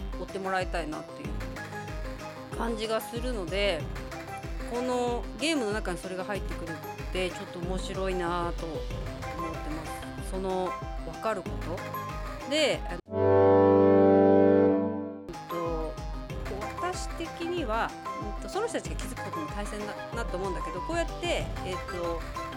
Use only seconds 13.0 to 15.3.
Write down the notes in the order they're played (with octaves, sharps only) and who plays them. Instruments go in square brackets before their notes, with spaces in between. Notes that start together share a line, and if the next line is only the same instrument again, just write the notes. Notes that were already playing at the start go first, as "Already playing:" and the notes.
[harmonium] G2 G3 A3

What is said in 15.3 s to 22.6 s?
と私的には、うん、とその人たちが気づくことも大切だなと思うんだけどこうやって、えーと、